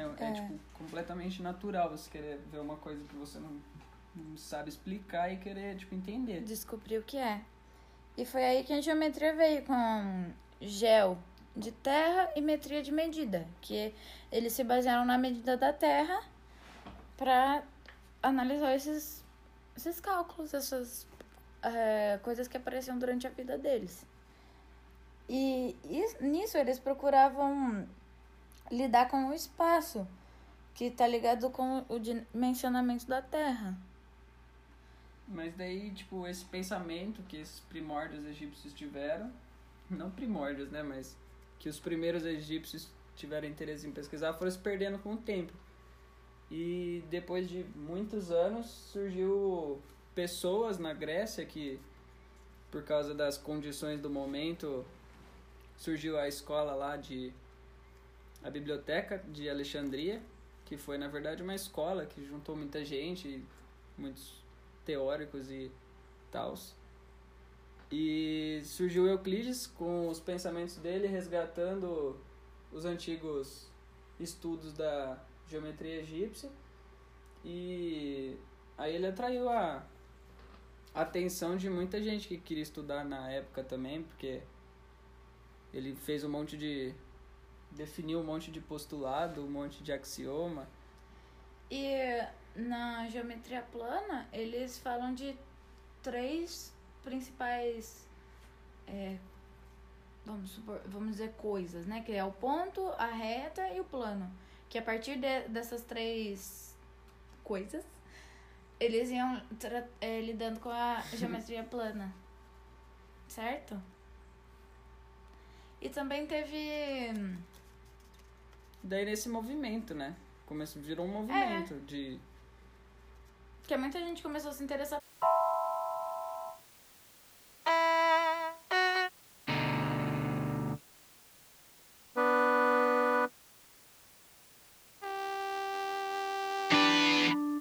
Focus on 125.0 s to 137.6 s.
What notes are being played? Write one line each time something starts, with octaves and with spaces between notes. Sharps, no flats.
E5 F#5 A5 B5 C6 E6
E4
F#4
D2 B2 D3 D#4
B3 D4 B4
G4
E2 D4 B4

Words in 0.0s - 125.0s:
é, É. tipo, completamente natural você querer ver uma coisa que você não, não sabe explicar e querer, tipo, entender. descobrir o que é. E foi aí que a geometria veio com gel de terra e metria de medida, que eles se basearam na medida da terra para analisar esses, esses cálculos, essas eh, coisas que apareciam durante a vida deles. E, e nisso eles procuravam lidar com o espaço, que está ligado com o dimensionamento da terra. Mas daí, tipo, esse pensamento que esses primórdios egípcios tiveram, não primórdios, né? Mas que os primeiros egípcios tiveram interesse em pesquisar, foram se perdendo com o tempo. E depois de muitos anos, surgiu pessoas na Grécia que, por causa das condições do momento, surgiu a escola lá de... a biblioteca de Alexandria, que foi, na verdade, uma escola que juntou muita gente, muitos teóricos e tals. E surgiu Euclides com os pensamentos dele resgatando os antigos estudos da geometria egípcia. E aí ele atraiu a atenção de muita gente que queria estudar na época também, porque ele fez um monte de definiu um monte de postulado, um monte de axioma. E na geometria plana, eles falam de três principais. é, vamos, supor, vamos dizer coisas, né? Que é o ponto, a reta e o plano. Que a partir de- dessas três coisas, eles iam é, lidando com a geometria plana. Certo? E também teve. Daí nesse movimento, né? Começou, virou um movimento de Que muita gente começou a se interessar